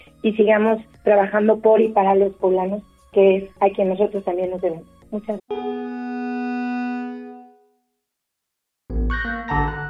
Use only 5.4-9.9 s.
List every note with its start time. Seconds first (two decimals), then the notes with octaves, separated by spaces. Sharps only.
5.51 B3 G#4
8.90 A1 B3
9.10 C#6 F#6 G6 A#6
9.25 A#3
9.48 G#1 D3 F#5 A5 A#5 A#6
9.68 F#6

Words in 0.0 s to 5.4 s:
y sigamos trabajando por y para los poblanos, que es a quien nosotros también nos debemos. Muchas